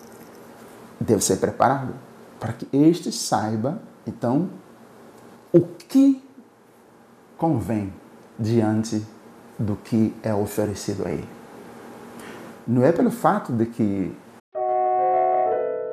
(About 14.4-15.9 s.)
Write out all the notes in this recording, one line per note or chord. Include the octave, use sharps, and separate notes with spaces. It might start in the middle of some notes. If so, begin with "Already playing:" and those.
F#4 D#5
D#5
D#5
C5
E5
D#5
A4
B4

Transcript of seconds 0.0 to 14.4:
Deve ser preparado para que este saiba, então, o que convém diante do que é oferecido a ele. Não é pelo fato de que